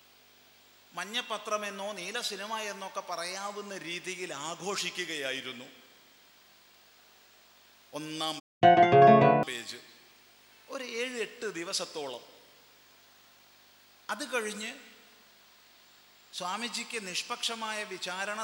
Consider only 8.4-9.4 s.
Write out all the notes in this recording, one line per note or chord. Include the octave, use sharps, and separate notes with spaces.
F3 F#5
F3
F5
C#3
C#5
A3
D3 B4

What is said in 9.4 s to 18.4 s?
പേജ്. ഒരു ഏഴ് എട്ട് ദിവസത്തോളം. അത് കഴിഞ്ഞ് സ്വാമിജിക്ക് നിഷ്പക്ഷമായ വിചാരണ